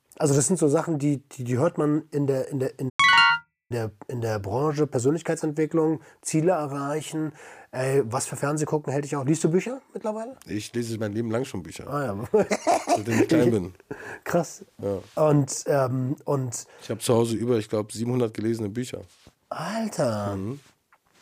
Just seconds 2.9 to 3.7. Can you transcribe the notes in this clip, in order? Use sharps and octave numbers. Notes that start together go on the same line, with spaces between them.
A#5 C#6 F6 F#6 B6